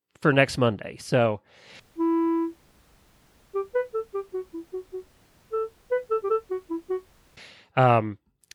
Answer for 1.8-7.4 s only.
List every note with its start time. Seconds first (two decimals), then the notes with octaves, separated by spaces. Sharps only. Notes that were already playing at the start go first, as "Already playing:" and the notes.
1.98 E4
3.55 G4
3.75 B4
3.94 A4
4.14 G4
4.34 F#4
4.54 E4
4.73 F#4
4.93 F#4
5.52 A4
5.91 B4
6.11 A4
6.24 G4
6.30 A4
6.51 F#4
6.70 E4
6.90 F#4